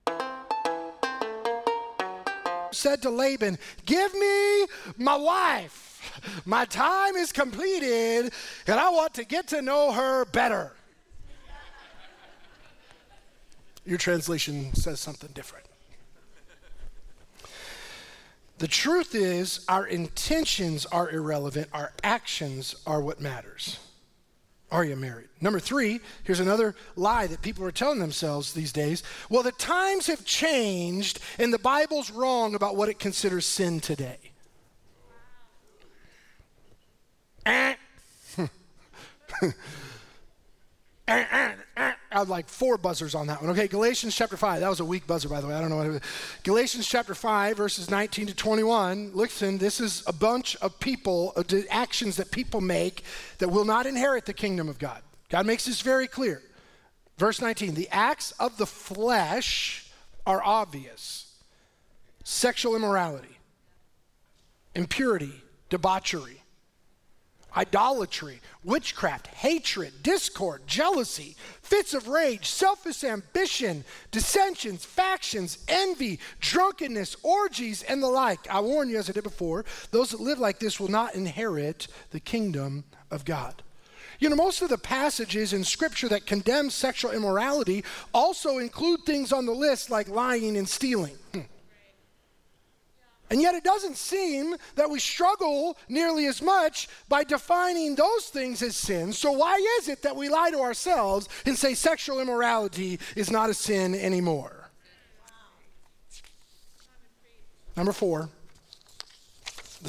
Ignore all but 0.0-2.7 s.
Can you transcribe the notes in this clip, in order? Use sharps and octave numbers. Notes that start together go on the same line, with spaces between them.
E3
C4
A5
E3
C4
A3
A#3
A#4
F#3
G4
F3